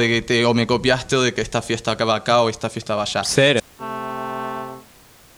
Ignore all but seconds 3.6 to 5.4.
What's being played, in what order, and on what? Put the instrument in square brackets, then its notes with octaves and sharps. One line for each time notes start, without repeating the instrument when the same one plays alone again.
[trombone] C3 [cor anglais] A3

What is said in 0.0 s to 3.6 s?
de que te, o me copiaste o de que esta fiesta acá va acá o esta fiesta va allá. Cero,